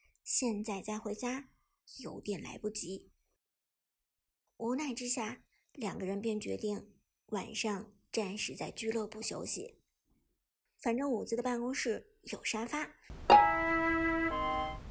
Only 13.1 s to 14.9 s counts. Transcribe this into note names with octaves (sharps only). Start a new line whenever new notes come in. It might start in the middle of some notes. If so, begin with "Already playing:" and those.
E4 G#5 A#5
D#3 C4 C6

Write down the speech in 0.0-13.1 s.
现在再回家有点来不及。无奈之下，两个人便决定晚上暂时在俱乐部休息。反正伍兹的办公室有沙发，